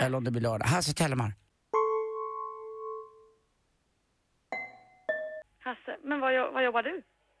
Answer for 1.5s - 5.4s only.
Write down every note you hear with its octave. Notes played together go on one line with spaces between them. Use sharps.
A4 C6 C#6
F#5
D#5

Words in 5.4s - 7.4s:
Hasse. Men vad, vad jobbar du?